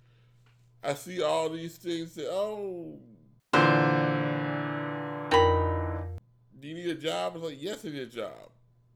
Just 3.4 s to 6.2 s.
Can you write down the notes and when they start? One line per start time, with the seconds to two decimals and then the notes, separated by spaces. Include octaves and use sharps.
3.53 A#2 D3 E3 C5
5.31 F2 D#4 A#4 G5 B5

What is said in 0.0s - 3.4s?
I see all these things that, oh,